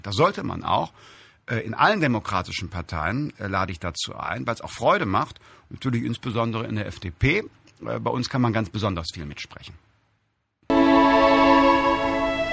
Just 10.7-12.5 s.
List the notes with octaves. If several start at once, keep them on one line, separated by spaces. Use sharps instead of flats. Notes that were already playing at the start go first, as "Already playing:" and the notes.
Already playing: C#4 E4 A4
C#5
E5